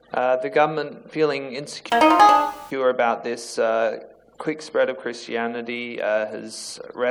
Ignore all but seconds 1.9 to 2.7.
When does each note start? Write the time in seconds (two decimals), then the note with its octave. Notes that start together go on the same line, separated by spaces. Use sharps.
1.92 A#3
2.01 D#4
2.10 F4
2.20 G#4
2.29 D4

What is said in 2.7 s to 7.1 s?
about this uh, quick spread of Christianity, uh, has